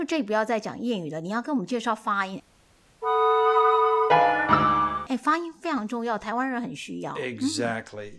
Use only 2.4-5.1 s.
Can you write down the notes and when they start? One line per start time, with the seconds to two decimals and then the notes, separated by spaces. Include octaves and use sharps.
3.03 A4 F#5 B5 D#6
4.10 G#2 D4 B4 D#5 F5 G#5
4.48 D2 G#3 D6 E6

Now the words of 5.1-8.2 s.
哎，发音非常重要，台湾人很需要。Exactly.